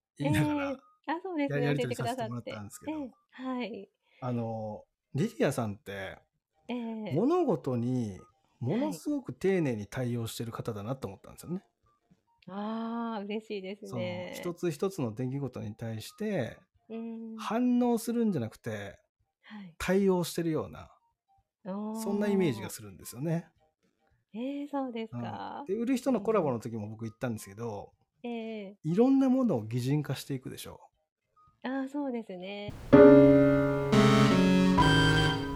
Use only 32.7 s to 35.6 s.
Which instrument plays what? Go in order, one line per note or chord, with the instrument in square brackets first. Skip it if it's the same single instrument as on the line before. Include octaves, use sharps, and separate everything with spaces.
[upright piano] C#3 [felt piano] D4
[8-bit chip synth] C3 G#3 A3
F#3
[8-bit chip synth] A1 D#3 G6 [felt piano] B5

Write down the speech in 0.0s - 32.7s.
言いながら、ええあ、そうですね。やり教えてくださって。やり取りさせてもらったんですけどええはい。あの、リディアさんって、ええ物事にものすごく丁寧に対応してる方だなと思ったんですよね。ああ、嬉しいですそのね。一つ一つの出来事に対してうん。反応するんじゃなくてはい。対応してるような、そんなイメージがするんですよね。ええそうですうんか。で、売る人のコラボの時も僕言ったんですけど、ええいろんなものを擬人化していくでしょああ、そうですね。